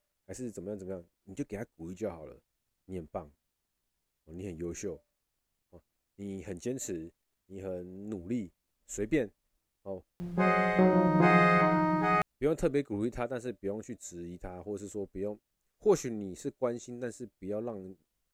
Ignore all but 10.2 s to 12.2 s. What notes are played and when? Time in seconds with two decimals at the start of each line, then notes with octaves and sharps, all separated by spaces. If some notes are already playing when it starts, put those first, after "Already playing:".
Already playing: F3
10.38 F#3 G#4 C5 D#5 F#5
10.79 F#3 D#4
10.93 F3
11.07 D#3
11.20 F3 G#4 C5 D#5 F#5
11.60 D#4
12.01 G#4 D#5 F#5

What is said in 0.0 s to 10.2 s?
还是怎么样怎么样？”你就给他鼓励就好了。你很棒，你很优秀，你很坚持，你很努力，随便哦，